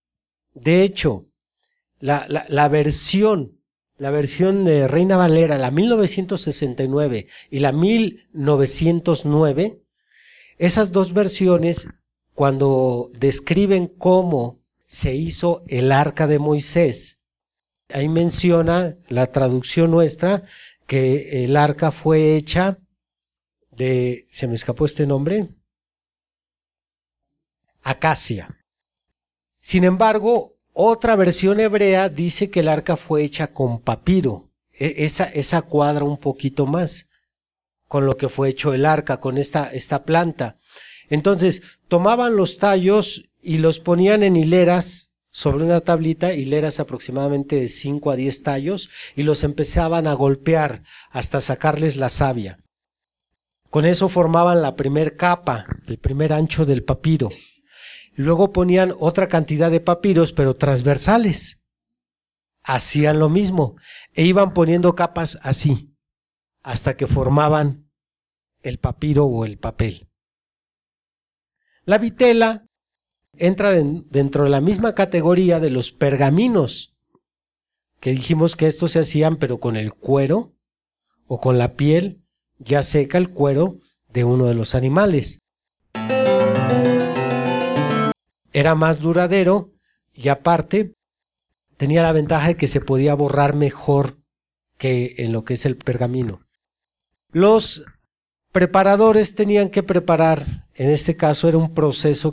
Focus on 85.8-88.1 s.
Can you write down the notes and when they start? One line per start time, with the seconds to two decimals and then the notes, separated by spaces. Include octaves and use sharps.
85.95 A2
86.09 C4
86.26 G3
86.40 A2
86.55 C3
86.69 B3
86.85 E3
87.00 F4
87.16 C3
87.30 B3
87.45 F3
87.61 F4
87.76 D3
87.90 A3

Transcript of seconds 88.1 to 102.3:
Era más duradero y aparte tenía la ventaja de que se podía borrar mejor que en lo que es el pergamino. Los preparadores tenían que preparar, en este caso era un proceso